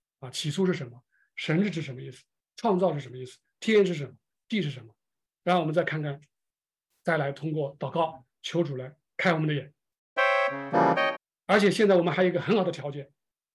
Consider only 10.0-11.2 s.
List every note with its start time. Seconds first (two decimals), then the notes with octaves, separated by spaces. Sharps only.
10.17 C5 C#5 E5 G5
10.51 C#3
10.72 C#3 E3 F3 G3 A#3
10.96 C#5 D#5 G5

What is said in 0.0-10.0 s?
啊，起初是什么？神是指什么意思？创造是什么意思？天是什么？地是什么？然后我们再看看，再来通过祷告求主来开我们的眼。